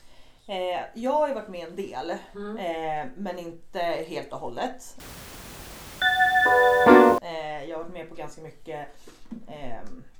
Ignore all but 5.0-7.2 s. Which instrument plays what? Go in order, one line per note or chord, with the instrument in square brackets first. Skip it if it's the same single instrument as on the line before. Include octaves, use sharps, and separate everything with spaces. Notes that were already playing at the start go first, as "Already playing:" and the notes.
[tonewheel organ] F#5 A6
[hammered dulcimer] G#4 B4 D5
[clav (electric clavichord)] A#3 [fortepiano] B3 D4 F#4 [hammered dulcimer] F4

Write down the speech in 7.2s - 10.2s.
Eh, jag har varit med på ganska mycket eh,